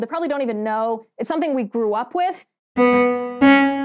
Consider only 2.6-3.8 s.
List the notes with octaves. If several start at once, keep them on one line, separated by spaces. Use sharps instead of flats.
B3
C#4